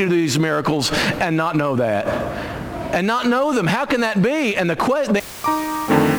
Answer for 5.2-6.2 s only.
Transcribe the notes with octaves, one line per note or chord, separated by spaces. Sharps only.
D#4 A#5 D6
F2 D3 D#3 A3 C4